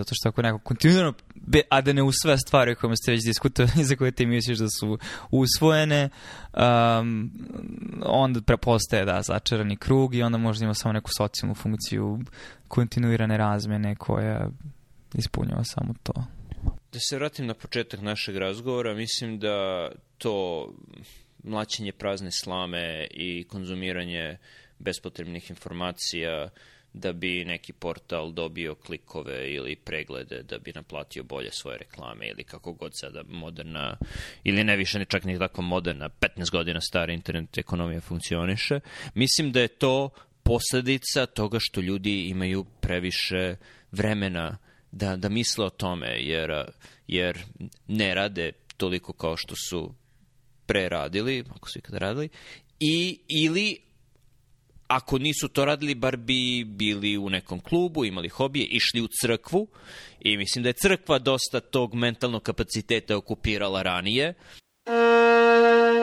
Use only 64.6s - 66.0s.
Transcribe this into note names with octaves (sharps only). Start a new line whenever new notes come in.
A#3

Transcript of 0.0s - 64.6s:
zato što ako neko kontinuirano, be, a da ne usvaja stvari o kojima ste već diskutovali, za koje ti misliš da su usvojene, um, onda prepostaje da začarani krug i onda možda ima samo neku socijalnu funkciju kontinuirane razmene koja ispunjava samo to. Da se vratim na početak našeg razgovora, mislim da to mlaćenje prazne slame i konzumiranje bespotrebnih informacija da bi neki portal dobio klikove ili preglede da bi naplatio bolje svoje reklame ili kako god sada moderna ili ne više ne čak ni tako moderna 15 godina stara internet ekonomija funkcioniše. Mislim da je to posledica toga što ljudi imaju previše vremena da, da misle o tome, jer, jer ne rade toliko kao što su pre radili, ako su ikada radili, i, ili ako nisu to radili, bar bi bili u nekom klubu, imali hobije, išli u crkvu. I mislim da je crkva dosta tog mentalnog kapaciteta okupirala ranije,